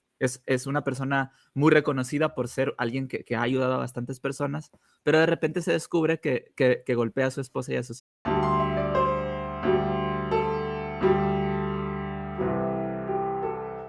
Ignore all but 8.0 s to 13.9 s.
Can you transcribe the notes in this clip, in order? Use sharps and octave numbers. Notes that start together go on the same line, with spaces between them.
D2 D3 G3 A5
C6
E5
D5
C5
D2 D3 G3
A4
D2 D3 G3
C2 C3 E3 G3
G4
A4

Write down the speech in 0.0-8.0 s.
Es, es, una persona muy reconocida por ser alguien que, que, ha ayudado a bastantes personas, pero de repente se descubre que, que, que golpea a su esposa y a sus